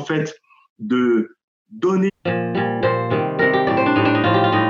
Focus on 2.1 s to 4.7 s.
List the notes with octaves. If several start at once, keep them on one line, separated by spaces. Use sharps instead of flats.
A#2 F3
A#2 G3
A#2 F3 C5
C3 D#3 G3
C3 G3 A#4
G4
A2 G3 D5
C5
D4
A2 G3 D#4
D4
D#4
A2 F3 F4
G4
F4
A2 G3 D#4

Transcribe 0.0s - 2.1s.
fait de donner